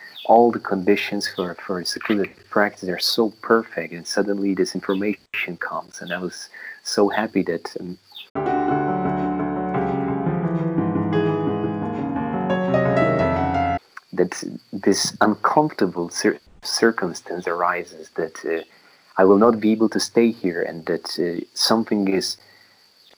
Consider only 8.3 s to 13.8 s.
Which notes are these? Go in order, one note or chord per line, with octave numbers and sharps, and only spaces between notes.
D2 G4
F#4
D3
D2 F#4
F#3
D2
D3
D2
F#3
C#2 G4
C#3
C#2
F3
E3
E3
G#2
G#2
E3 G#4
E3
G#2
G#2
D#2
C#3
D#2
F#3
F#3 C#5
C3
D#5
C#2
E5
D#3
F2 E5
C#3 F#5
F5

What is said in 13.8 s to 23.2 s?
that this uncomfortable cir- circumstance arises that uh, i will not be able to stay here and that uh, something is